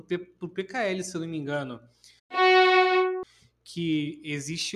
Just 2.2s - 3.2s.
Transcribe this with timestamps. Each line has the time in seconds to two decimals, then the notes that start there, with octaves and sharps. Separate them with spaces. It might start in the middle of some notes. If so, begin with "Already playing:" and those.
2.34 F#4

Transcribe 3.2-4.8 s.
que existe